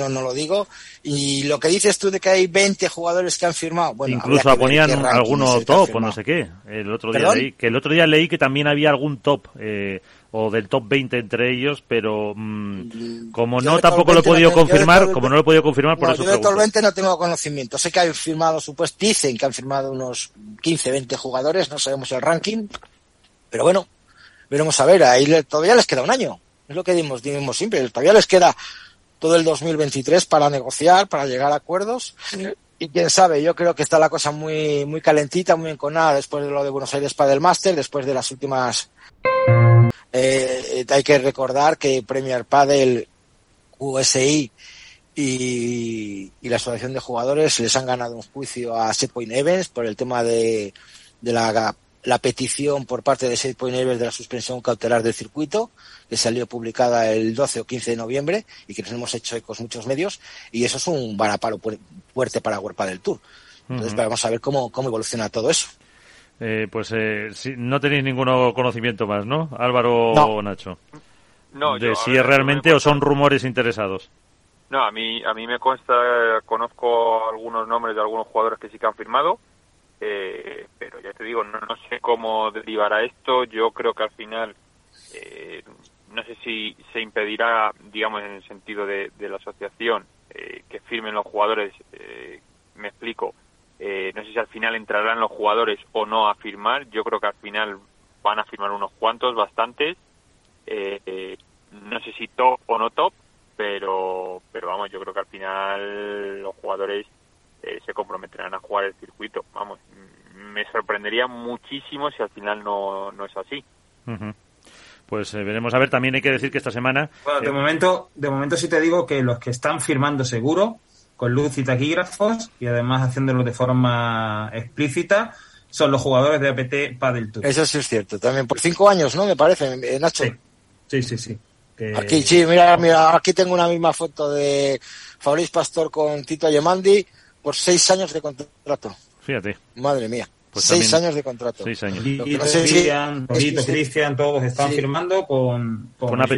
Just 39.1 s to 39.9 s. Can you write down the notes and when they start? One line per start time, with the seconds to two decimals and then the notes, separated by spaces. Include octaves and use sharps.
39.25 C5
39.47 A#2